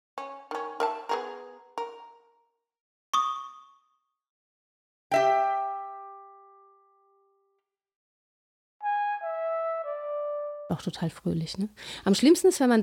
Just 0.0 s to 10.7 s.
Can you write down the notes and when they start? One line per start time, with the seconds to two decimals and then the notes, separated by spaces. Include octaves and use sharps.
0.18 C#4
0.51 D#3 C#4
0.80 A#4 E5 A5
1.09 B3 G#4 A#4
1.78 A#4
3.14 C#6 D#6
5.11 G4 E5 G5
8.83 G#5
9.23 E5
9.85 D5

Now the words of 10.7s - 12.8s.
auch total fröhlich. Ne? Am schlimmsten ist, wenn man